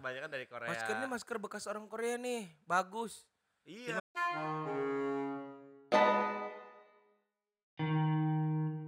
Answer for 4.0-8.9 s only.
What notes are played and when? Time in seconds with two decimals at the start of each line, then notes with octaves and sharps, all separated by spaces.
4.16 F4
4.34 D#3
4.66 C#3
5.92 G#3 B4 D#5 A5 B5
7.79 D#3